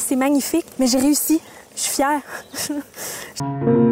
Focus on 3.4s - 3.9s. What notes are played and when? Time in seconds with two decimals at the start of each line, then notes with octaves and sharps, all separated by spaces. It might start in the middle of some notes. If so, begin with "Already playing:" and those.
Already playing: C#3
3.61 A#2
3.67 C3 A#3
3.75 A#2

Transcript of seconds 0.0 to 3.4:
c'est magnifique, mais j'ai réussi. Je suis fière. je